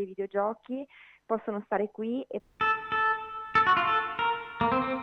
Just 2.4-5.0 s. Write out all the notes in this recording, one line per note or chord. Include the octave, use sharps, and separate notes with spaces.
A4
A4
A4
F#4
F4
A4
A#4
A#3
C4
C4